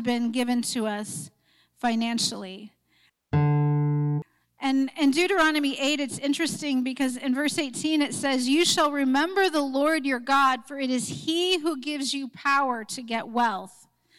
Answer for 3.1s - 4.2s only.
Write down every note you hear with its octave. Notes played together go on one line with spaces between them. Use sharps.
D3